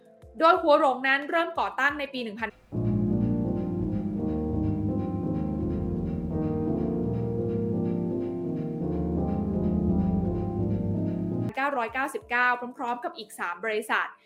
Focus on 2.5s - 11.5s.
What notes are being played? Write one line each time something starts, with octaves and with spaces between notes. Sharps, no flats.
A#1 G#2 F3 G#3
A#1 A#2 G3 A#3 D4
G2 F3 C4 D#4
G#1 G#2 G3
D#2 D#3 G3 A#3
G#1 G2 D#3
G2 F3 C4
D#2 D#3 G#3 C4
G1 F2 D#3 A#3 F4
F1 D#2 D#3
G2 D#3 A#3 D#4 A#4
D2 C3 F3 A#3
A#2 G3 A#3
G#2 F3 A#3 F4
C3 F3 A#3 D4 G4
C3 F3 C4
C3 D#3 A#3
D#2 D3 F3
G2 D3 G#3 C4 G4
F1 D#2 D3 F3 G#3
G1 F2 C3 G3
G#1 G#2 G3 C4 F4
G#1 G2 F3 A#3 D4
C3 F3 G#3 D#4
A#2 G#3 C4 D#4